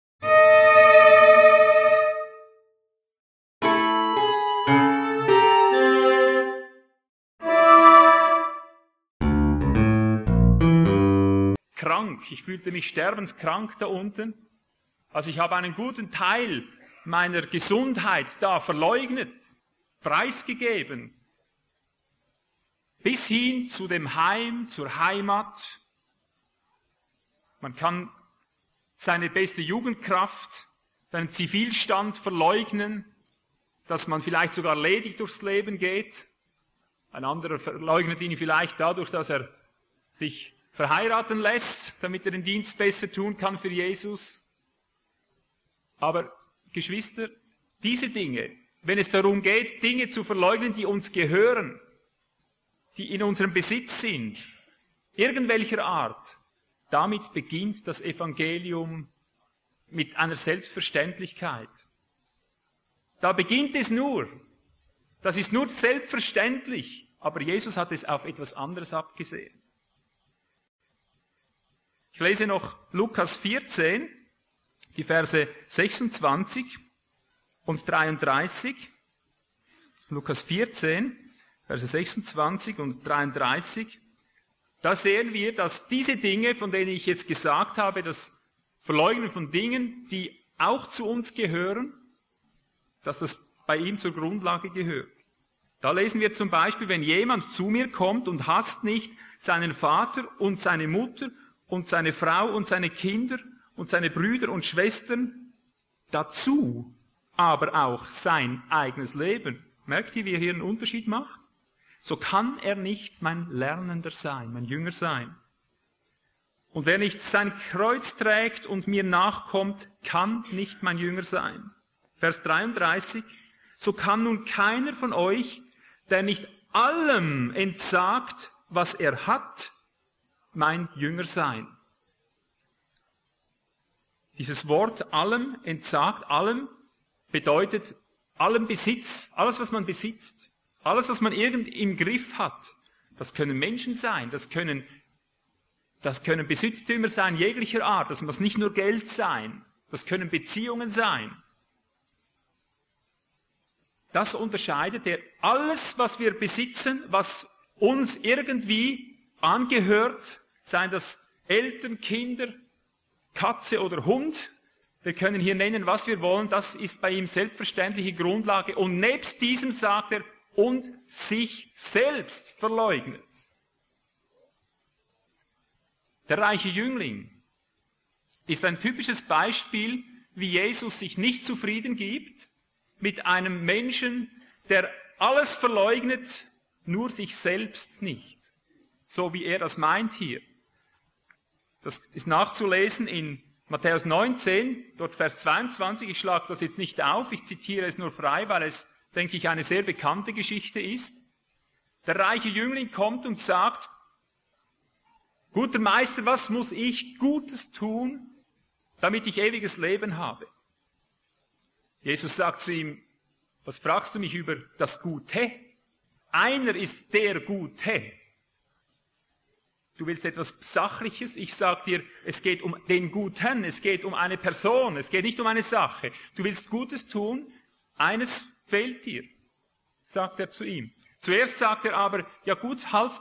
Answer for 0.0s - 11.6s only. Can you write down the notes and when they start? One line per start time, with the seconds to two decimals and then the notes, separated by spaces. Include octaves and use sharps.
0.25 A4 D#5
3.62 A3 E4 A4 B5
4.16 G#4
4.67 C#3 A4
5.28 G4 A#5
5.73 C4 A6
7.43 E4 D5
9.21 D2
9.61 C#2
9.75 A2
10.27 A#1
10.61 E3
10.86 G2